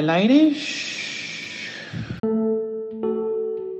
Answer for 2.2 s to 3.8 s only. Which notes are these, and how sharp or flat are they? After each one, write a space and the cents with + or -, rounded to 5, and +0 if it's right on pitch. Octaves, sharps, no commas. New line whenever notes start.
A3 +15 A4 +0
F#4 +35 A4 +0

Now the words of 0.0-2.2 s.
el aire.